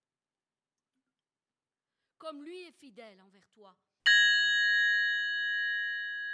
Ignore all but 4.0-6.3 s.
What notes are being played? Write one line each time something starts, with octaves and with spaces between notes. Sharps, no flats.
G#6 A#6 F#7